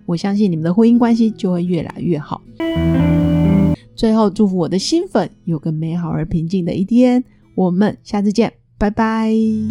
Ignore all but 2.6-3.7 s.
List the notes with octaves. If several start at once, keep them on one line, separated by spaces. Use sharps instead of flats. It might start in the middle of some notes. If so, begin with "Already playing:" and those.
Already playing: E4
E2
C4
E2 D4
E2
G3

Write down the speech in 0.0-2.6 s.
我相信你们的婚姻关系就会越来越好。